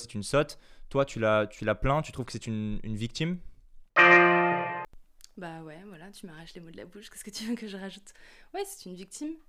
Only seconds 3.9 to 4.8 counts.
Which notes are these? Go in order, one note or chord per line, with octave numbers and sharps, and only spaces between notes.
F3 F4 C5 D5 D#5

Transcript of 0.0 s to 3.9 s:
c'est une sotte. Toi, tu l'as tu l'as plaint, tu trouves que c'est une, une victime?